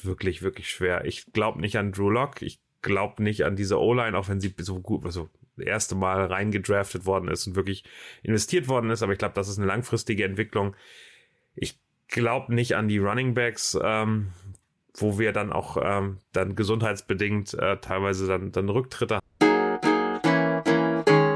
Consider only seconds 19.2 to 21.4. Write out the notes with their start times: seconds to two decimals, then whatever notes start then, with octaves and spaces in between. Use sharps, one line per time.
19.41 F#3 A#3 D#4 G#4
19.83 F#3 A#3 D#4 G#4
20.24 E3 A#3 C#4 E4
20.66 E3 A#3 C#4 E4
21.07 D#3 G#3 C#4 G#4 C#5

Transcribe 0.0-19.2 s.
wirklich wirklich schwer. Ich glaube nicht an Drew Lock. Ich glaube nicht an diese O-Line, auch wenn sie so gut, also das erste Mal reingedraftet worden ist und wirklich investiert worden ist. Aber ich glaube, das ist eine langfristige Entwicklung. Ich glaube nicht an die Running Backs. Ähm, wo wir dann auch ähm, dann gesundheitsbedingt äh, teilweise dann, dann Rücktritte